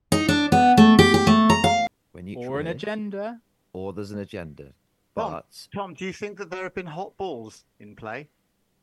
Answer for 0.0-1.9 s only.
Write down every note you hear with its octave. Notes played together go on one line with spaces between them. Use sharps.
D#4
D4
B3
A3
G4
G4
A3
A#5
F5